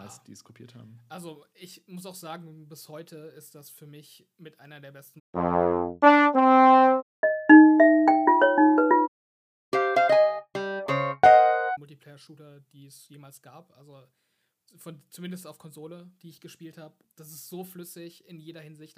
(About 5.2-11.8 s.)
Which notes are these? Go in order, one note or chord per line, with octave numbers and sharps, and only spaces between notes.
F2
D4
C4
D#5
D#4
E5
G5
F4
C#5
D#4
B4
F4
G4 C5 F5
C5 F5
D#5 G#5
G3
C#3 C5 C#5
A#4 C5 D#5 F#5